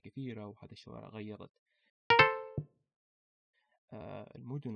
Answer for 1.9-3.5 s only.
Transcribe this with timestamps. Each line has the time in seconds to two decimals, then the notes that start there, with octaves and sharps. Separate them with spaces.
2.10 A#4
2.19 A4 C5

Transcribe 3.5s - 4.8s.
آه، المدن